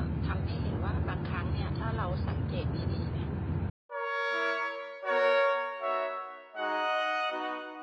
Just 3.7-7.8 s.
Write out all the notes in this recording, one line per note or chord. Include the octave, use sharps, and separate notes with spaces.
A#4 C#5
A#3 E4
B3 F#4 A#4 C#5
B3 D#4 F#4 C#5 E5
G#3 D#4 F#4 D#5 F#5
B3 D#4 F#4